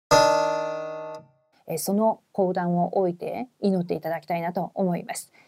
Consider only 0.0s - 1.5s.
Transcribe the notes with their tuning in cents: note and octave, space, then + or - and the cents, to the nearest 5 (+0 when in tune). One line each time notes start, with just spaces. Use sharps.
D#3 +10 D4 +0